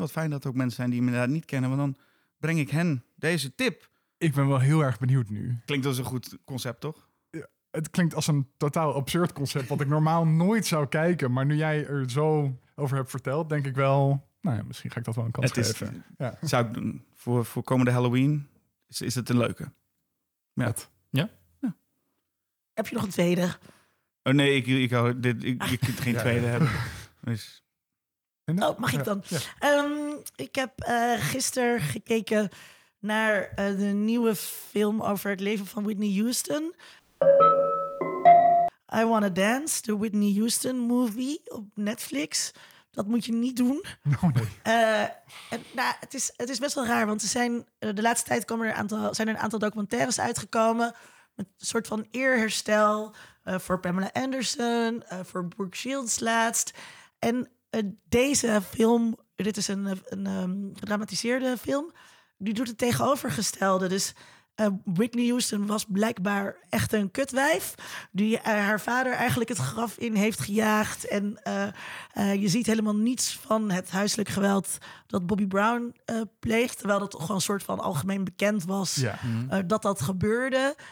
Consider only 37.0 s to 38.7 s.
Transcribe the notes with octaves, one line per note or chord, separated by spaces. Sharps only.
C#5
A#4
F#4
F5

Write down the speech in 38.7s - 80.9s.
I Wanna Dance, de Whitney Houston movie op Netflix. Dat moet je niet doen. No, nee. uh, en, nou, het, is, het is best wel raar, want er zijn, de laatste tijd komen er een aantal, zijn er een aantal documentaires uitgekomen. Met een soort van eerherstel uh, voor Pamela Anderson, voor Brooke Shields laatst. En deze film, dit is een, een um, gedramatiseerde film, die doet het tegenovergestelde. Dus eh, Whitney Houston was blijkbaar echt een kutwijf. Die eh, haar vader eigenlijk het graf in heeft gejaagd. En eh, je ziet helemaal niets van het huiselijk geweld dat Bobby Brown pleegt. Terwijl dat toch wel een soort van algemeen bekend was Ja. eh, dat dat gebeurde.